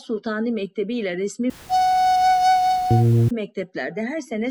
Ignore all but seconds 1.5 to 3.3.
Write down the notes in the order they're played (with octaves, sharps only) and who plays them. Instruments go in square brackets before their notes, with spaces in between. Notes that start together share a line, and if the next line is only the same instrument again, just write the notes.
[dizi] F#5
[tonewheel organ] A#2